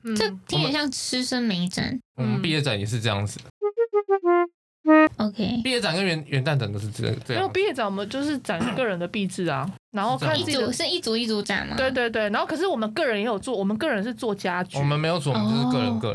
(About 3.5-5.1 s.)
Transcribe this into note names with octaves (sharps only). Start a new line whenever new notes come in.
G#4
A#4
G#4
G4
F4
D#4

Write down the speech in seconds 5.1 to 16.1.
OK。毕业展跟元元旦展都是这这样。因为毕业展我们就是展个人的壁纸啊。然后看一组是一组一组展吗？对对对，然后可是我们个人也有做，我们个人是做家具，我们没有做，我们就是个人个人。